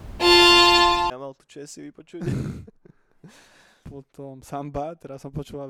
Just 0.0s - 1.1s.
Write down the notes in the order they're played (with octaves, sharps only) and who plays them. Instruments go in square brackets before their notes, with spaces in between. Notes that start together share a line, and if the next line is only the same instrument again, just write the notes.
[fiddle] F4 A5